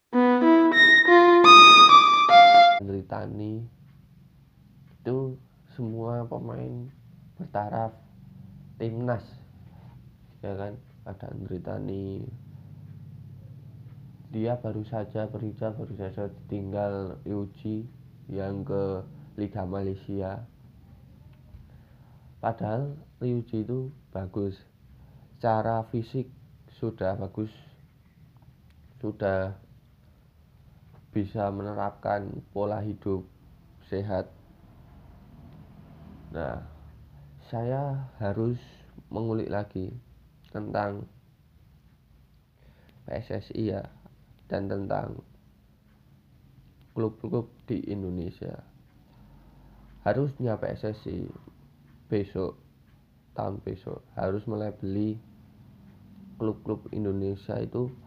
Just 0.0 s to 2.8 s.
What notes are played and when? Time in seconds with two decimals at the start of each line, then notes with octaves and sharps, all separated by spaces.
0.14 B3
0.44 E4
0.74 A#6
1.08 F4
1.45 D#6
1.92 D6
2.30 F5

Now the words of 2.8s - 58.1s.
Andri Tani. Itu semua pemain bertaraf timnas. Ya kan? Ada Andri Tani. Dia baru saja berhijab baru saja tinggal Yuji yang ke Liga Malaysia. Padahal Ryuji itu bagus. Secara fisik sudah bagus. Sudah bisa menerapkan pola hidup sehat nah saya harus mengulik lagi tentang PSSI ya dan tentang klub-klub di Indonesia. Harusnya PSSI besok tahun besok harus mulai beli klub-klub Indonesia itu